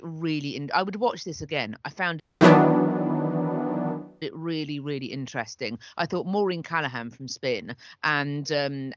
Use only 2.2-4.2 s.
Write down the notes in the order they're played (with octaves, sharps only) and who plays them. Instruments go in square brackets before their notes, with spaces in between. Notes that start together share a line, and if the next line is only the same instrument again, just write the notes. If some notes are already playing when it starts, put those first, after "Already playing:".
[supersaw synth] D#3 E3 F#3 B3 D4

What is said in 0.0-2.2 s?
really. In- I would watch this again. I found